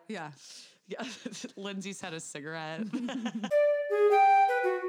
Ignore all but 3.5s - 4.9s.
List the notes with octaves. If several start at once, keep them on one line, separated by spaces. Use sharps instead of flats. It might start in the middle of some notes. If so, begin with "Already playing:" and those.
D5
G#4
G5
B4
F#4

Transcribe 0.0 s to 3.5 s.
Yeah. Yeah. Lindsay said a cigarette.